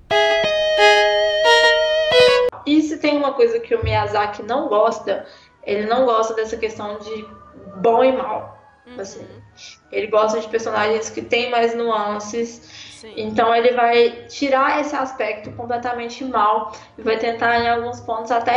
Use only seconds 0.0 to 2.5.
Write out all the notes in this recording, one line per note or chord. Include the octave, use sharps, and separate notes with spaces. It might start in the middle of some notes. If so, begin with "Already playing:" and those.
G#4 E5
D#5
G#4
A#4
B4 E5
D#5
C#5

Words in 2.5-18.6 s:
E se tem uma coisa que o Miyazaki não gosta, ele não gosta dessa questão de bom e mal. Uhum. Assim, ele gosta de personagens que têm mais nuances. Sim. Então ele vai tirar esse aspecto completamente mal e vai tentar em alguns pontos até